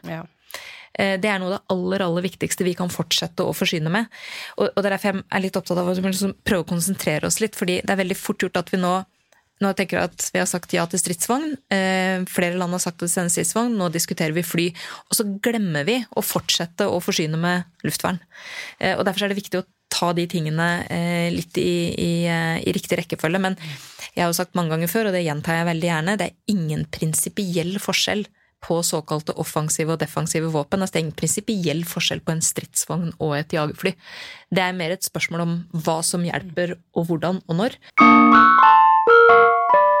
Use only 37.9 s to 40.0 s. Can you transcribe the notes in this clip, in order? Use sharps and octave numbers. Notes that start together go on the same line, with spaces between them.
A#3 D4 C#6 D#6 C#7
C#6 E6 F#6
A5 C6
A#4 E6 F6
F5 C#6
D5 B5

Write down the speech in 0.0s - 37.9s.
Ja. Eh, det er noe av det aller aller viktigste vi kan fortsette å forsyne med. Og, og derfor jeg er litt opptatt av å liksom prøve å konsentrere oss litt, fordi det er veldig fort gjort at vi nå nå tenker jeg at Vi har sagt ja til stridsvogn. Eh, flere land har sagt at de sender stridsvogn. Nå diskuterer vi fly. Og så glemmer vi å fortsette å forsyne med luftvern. Eh, og Derfor er det viktig å ta de tingene litt i, i, i, riktig rekkefølge. Men jeg har jo sagt mange ganger før, og det gjentar jeg veldig gjerne, det er ingen prinsipiell forskjell på såkalte offensive og defensive våpen. Altså det er ingen prinsipiell forskjell på en stridsvogn og et jagerfly. Det er mer et spørsmål om hva som hjelper, og hvordan og når.